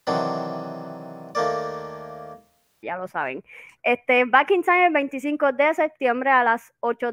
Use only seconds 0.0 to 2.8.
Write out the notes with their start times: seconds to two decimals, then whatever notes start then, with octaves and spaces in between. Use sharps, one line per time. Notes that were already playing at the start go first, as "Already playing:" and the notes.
0.07 C3 D#3 E3 F#3 C4 D4
1.35 D#2 A3 A#3 D5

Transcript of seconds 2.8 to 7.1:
ya lo saben. Este, Back in Time el 25 de septiembre a las 8